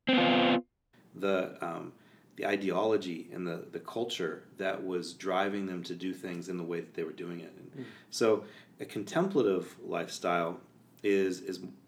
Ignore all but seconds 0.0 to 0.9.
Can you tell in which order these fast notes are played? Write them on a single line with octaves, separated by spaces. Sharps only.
C4 B3 F4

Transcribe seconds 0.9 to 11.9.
the um, the ideology and the, the culture that was driving them to do things in the way that they were doing it. And hmm. So a contemplative lifestyle is is